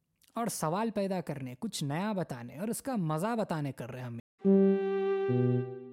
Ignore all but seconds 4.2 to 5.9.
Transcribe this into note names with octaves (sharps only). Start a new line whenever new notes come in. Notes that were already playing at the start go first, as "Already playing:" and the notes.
G3 G4
B2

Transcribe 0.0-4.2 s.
اور سوال پیدا کرنے، کچھ نیا بتانے، اور اس کا مزہ بتانے کر رہے ہم